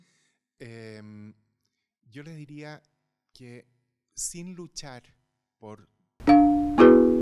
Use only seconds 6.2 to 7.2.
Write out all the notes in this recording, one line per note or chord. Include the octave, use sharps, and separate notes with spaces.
D4 F5
B3 E4 F#4 G#4 B4